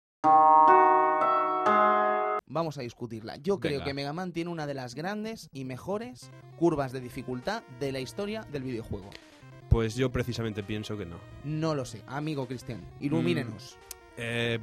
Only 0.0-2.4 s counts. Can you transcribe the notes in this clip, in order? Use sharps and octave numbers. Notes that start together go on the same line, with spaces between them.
D#3
F#4
E5
G#3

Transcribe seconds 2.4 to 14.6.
Vamos a discutirla. Yo creo Venga. que Mega Man tiene una de las grandes y mejores curvas de dificultad de la historia del videojuego. Pues yo precisamente pienso que no. No lo sé, amigo Cristian. Ilumínenos. Eh,